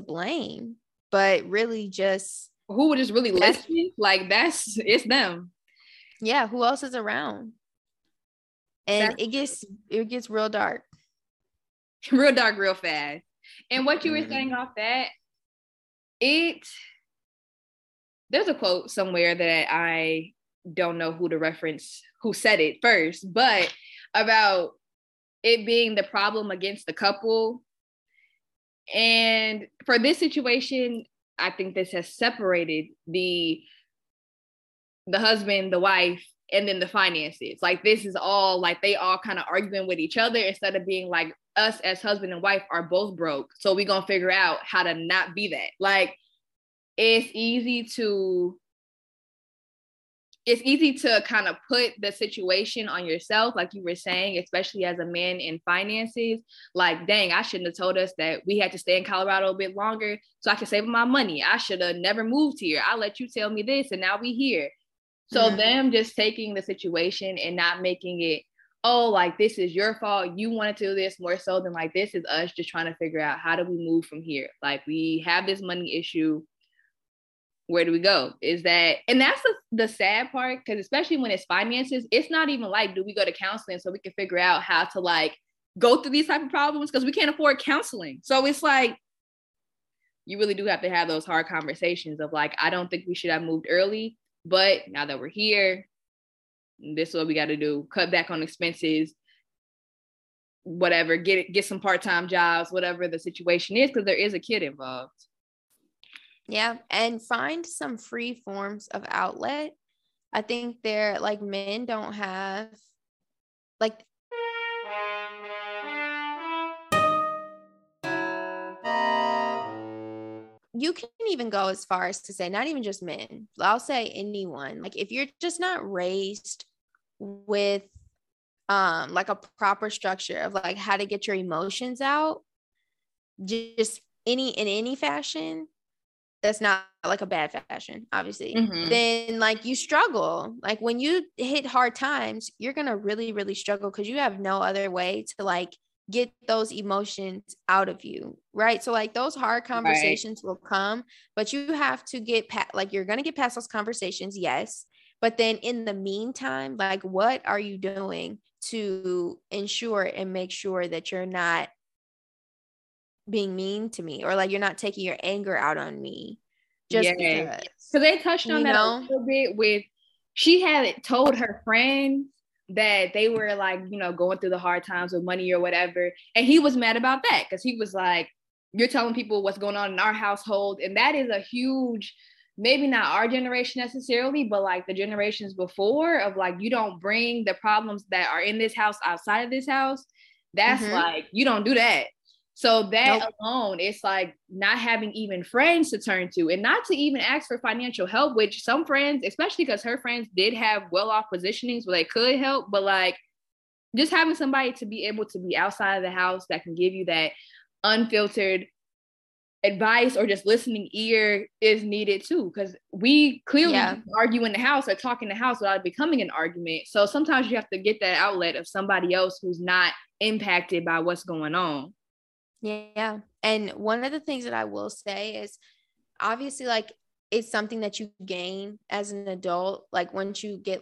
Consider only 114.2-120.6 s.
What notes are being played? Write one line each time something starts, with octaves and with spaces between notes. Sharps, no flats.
A#4
G#3
G#3
D4
E4
D#5
F#3 E4
C3 A#3 D#5 A#5 B5
A2